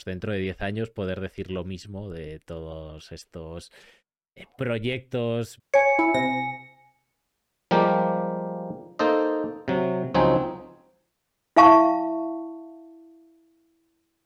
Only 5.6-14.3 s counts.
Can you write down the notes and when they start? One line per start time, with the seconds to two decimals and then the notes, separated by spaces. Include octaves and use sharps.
5.74 C#5 G#5 C#7
5.99 E4
6.14 C3 A#6
7.71 F3 G3 G#3 A#3 G4 A#4
8.99 A#3 D#4 A4 C5 D#5
9.68 C3 F#3
10.14 C#2 F3 F#3 C4 D#4 G#5
11.56 E4 E5 F5 A5 C#6